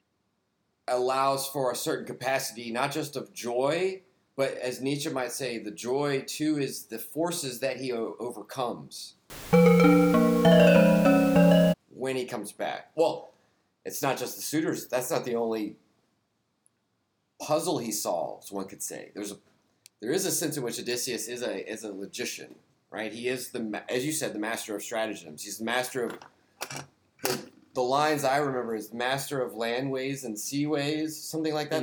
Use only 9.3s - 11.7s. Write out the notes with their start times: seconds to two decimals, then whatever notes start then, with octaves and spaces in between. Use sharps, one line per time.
9.53 F3 B4
9.66 A#4
9.80 D4 B4
10.14 A#3
10.45 F3 E5
10.52 D#5
10.60 D5
10.67 C#5
10.75 G#3 C5
11.05 C#4 C#5
11.36 F3 D5
11.51 D#5